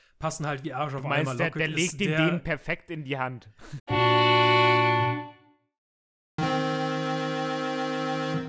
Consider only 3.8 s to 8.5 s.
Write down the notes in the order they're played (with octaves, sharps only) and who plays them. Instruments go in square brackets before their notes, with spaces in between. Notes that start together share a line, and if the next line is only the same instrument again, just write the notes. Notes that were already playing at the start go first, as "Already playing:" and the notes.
[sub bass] A#2 [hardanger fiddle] D4 F#4
[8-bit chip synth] D#3 C4